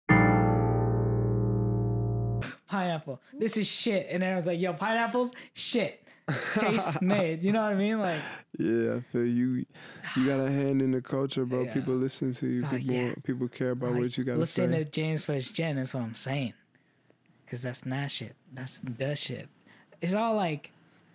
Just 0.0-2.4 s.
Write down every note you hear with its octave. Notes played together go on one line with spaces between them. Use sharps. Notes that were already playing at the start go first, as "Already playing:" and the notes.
A#1 G3 D#4 A4 C7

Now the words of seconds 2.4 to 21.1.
pineapple. This is shit. And everyone's like, yo, pineapples, shit. Taste made. You know what I mean? Like Yeah, I feel you. You got a hand in the culture, bro. Yeah. People listen to you. Oh, People, yeah. people care about Like, what you got to listen say. Listen to James First Gen. That's what I'm saying. Cause that's not shit. That's the shit. It's all like,